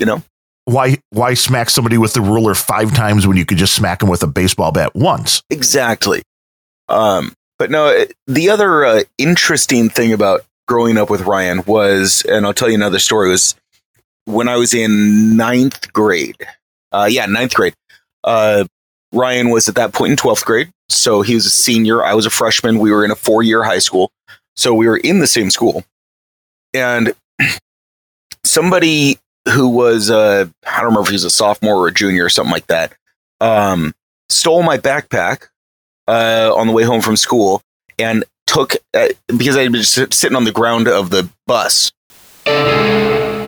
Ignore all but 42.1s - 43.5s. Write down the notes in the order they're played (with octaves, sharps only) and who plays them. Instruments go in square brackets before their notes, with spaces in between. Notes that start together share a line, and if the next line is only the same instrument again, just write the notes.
[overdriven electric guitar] C#3 D5 [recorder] A4
[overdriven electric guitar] C2 G#3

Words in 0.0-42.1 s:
You know, why why smack somebody with the ruler five times when you could just smack them with a baseball bat once? Exactly. Um, but no, the other uh, interesting thing about growing up with Ryan was, and I'll tell you another story, was when I was in ninth grade. Uh, yeah, ninth grade. Uh, Ryan was at that point in 12th grade. So he was a senior. I was a freshman. We were in a four year high school. So we were in the same school. And somebody who was, uh, I don't remember if he was a sophomore or a junior or something like that, um, stole my backpack uh, on the way home from school and took uh, because I had been sitting on the ground of the bus